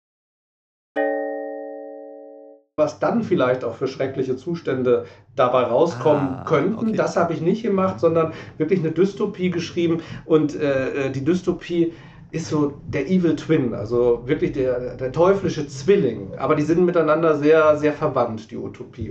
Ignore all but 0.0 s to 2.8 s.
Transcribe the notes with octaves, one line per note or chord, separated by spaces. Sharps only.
D4 A4 C#5 D#5 G5 A#6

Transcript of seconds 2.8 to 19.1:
was dann vielleicht auch für schreckliche Zustände dabei rauskommen ah, könnten. Okay. Das habe ich nicht gemacht, sondern wirklich eine Dystopie geschrieben. Und äh, äh die Dystopie ist so der Evil Twin, also wirklich der, der teuflische Zwilling. Aber die sind miteinander sehr, sehr verwandt, die Utopie